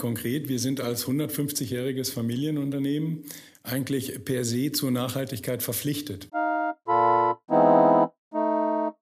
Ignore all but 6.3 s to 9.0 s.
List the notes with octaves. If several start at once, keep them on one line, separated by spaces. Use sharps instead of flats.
D#4 F5
A#2 F4 A4 B5
E3 G#3 B3 C4 D#4 E4
A3 D#4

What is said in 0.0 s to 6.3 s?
konkret, wir sind als 150-jähriges Familienunternehmen eigentlich per se zur Nachhaltigkeit verpflichtet,